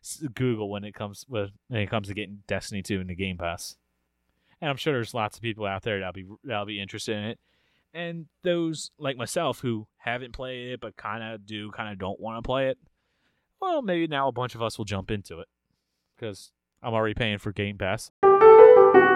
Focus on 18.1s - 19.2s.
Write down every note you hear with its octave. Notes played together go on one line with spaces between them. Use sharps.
G4
A4
B4
G4
F#4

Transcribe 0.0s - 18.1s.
Google when it comes with when it comes to getting Destiny 2 into Game Pass. And I'm sure there's lots of people out there that'll be that'll be interested in it. And those like myself who haven't played it but kind of do kind of don't want to play it. Well, maybe now a bunch of us will jump into it because I'm already paying for Game Pass.